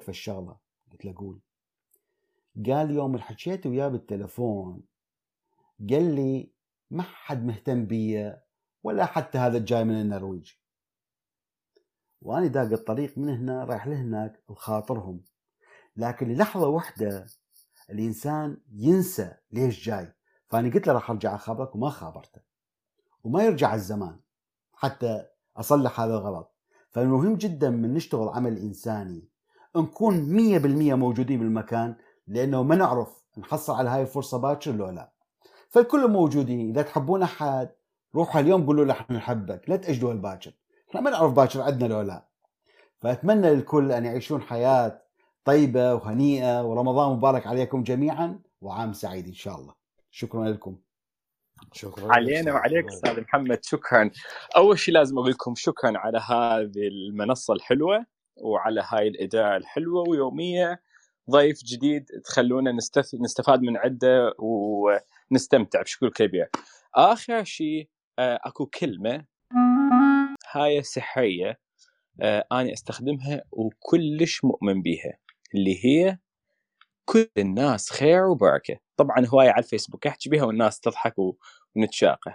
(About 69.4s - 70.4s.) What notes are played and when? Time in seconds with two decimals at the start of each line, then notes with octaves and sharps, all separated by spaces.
69.54 B3
69.77 C#4
69.90 B3
70.00 C#4